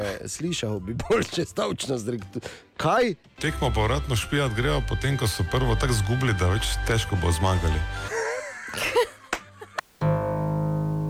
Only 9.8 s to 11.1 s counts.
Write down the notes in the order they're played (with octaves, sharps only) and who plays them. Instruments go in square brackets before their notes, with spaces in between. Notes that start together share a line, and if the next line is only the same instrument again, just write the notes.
[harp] G#1